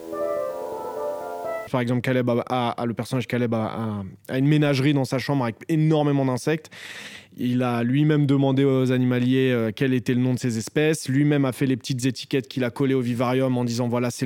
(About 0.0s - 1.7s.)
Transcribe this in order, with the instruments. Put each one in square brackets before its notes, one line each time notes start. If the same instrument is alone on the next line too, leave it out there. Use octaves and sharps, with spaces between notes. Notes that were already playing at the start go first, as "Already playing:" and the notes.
Already playing: [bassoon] E2
[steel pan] D5
E5
D5
C5
[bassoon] F2
[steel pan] B4
A4
B4
D5
F5
E5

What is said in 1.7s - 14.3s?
Par exemple, Caleb a, le personnage Caleb a- a une ménagerie dans sa chambre avec énormément d'insectes. Il a lui-même demandé aux animaliers euh, quel était le nom de ces espèces. Lui-même a fait les petites étiquettes qu'il a collées au vivarium en disant voilà, c'est